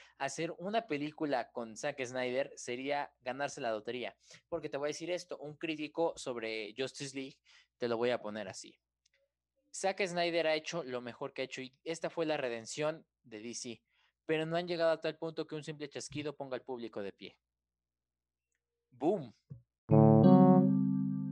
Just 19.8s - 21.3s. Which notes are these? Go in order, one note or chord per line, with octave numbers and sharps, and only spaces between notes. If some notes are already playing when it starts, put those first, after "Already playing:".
A2 D3
F#3 G3 C4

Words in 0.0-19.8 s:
Hacer una película con Zack Snyder sería ganarse la lotería. Porque te voy a decir esto, un crítico sobre Justice League, te lo voy a poner así. Zack Snyder ha hecho lo mejor que ha hecho y esta fue la redención de DC pero no han llegado a tal punto que un simple chasquido ponga al público de pie. ¡Boom!